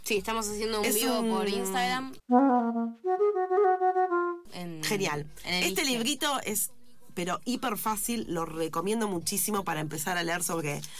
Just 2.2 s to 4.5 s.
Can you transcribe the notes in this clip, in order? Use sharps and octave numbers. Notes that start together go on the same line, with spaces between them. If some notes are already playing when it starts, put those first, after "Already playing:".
B3
C#4
B3
A#3
A#3
F#4
G#4
F#4
F#4
G#4
F#4
F#4
F#4
F4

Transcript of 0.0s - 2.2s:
Sí, estamos haciendo un es vivo un... por Instagram.